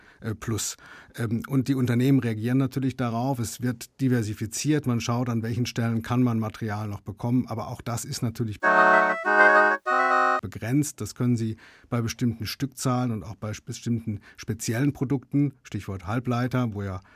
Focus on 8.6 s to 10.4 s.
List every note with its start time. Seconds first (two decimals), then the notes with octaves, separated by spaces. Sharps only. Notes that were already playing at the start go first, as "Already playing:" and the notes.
8.63 F#3 A3 D#4 F#4 C#5
8.77 D#5
8.93 E5
9.01 F#5
9.09 E5
9.24 G#3 D#4 F#4
9.39 C5
9.48 C#5
9.55 D#5
9.70 C#5
9.86 C4 F#4 D#5
9.98 E5
10.10 D#5